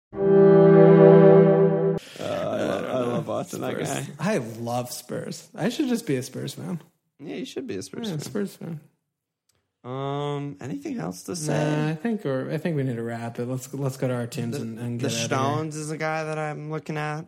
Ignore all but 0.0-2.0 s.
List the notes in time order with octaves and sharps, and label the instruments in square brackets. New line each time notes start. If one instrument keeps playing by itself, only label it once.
[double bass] E3 G3